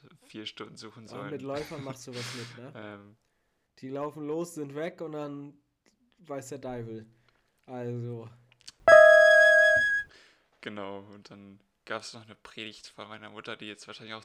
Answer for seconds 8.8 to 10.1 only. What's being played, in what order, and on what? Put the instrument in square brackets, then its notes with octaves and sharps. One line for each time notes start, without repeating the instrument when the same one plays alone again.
[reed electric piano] D#5 E5 [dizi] G#6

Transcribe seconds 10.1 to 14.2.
Genau, und dann gab es noch eine Predigt von meiner Mutter, die jetzt wahrscheinlich auch